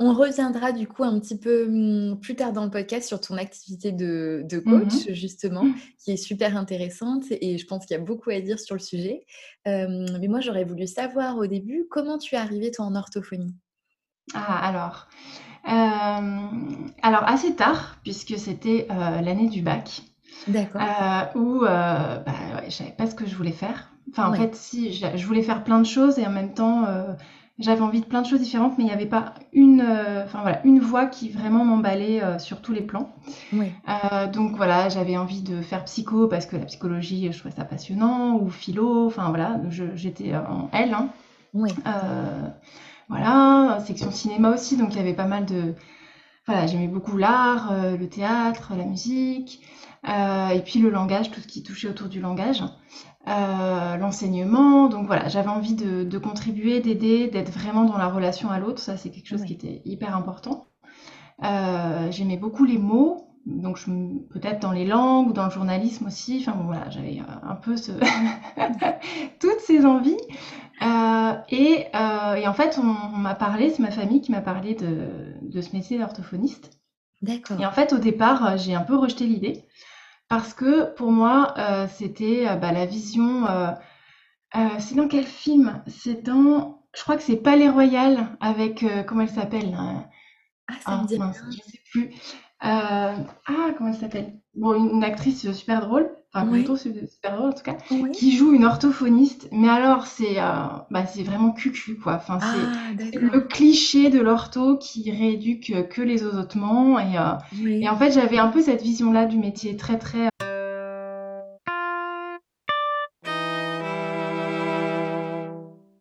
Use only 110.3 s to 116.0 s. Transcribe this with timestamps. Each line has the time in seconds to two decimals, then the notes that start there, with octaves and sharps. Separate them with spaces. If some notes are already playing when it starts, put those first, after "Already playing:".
110.40 G3
111.68 F4
112.69 D5
113.25 E3 D#4 D#5
113.83 G3 E4